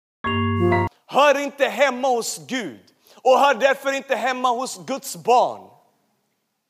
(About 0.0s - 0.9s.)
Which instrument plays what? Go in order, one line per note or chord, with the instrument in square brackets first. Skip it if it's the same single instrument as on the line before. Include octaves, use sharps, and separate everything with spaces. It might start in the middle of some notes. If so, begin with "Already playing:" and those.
[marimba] G2 A#3 [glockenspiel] C#6 C7 F7 [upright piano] G#6
[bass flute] F3
[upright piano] F5 A#5 B6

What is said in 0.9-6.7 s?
hör inte hemma hos Gud och hör därför inte hemma hos Guds barn.